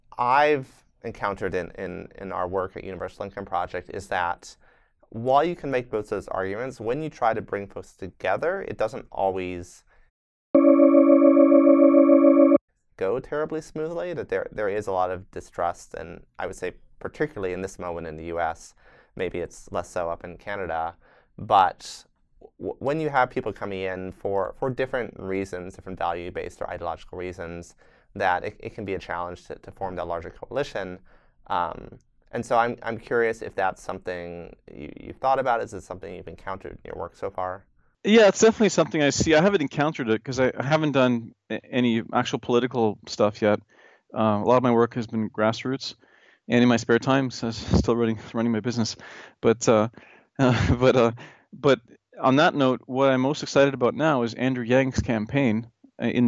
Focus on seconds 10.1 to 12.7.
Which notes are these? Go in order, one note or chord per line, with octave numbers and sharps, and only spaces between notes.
C#4 E4 C#5 D5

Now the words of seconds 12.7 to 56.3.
go terribly smoothly. That there there is a lot of distrust, and I would say particularly in this moment in the U.S. Maybe it's less so up in Canada, but when you have people coming in for for different reasons, different value based or ideological reasons, that it, it can be a challenge to, to form that larger coalition. Um, and so I'm, I'm curious if that's something you, you've thought about. Is it something you've encountered in your work so far? Yeah, it's definitely something I see. I haven't encountered it because I haven't done any actual political stuff yet. Uh, a lot of my work has been grassroots, and in my spare time, so I'm still running running my business. But uh, uh, but but on that note, what I'm most excited about now is Andrew Yang's campaign uh, in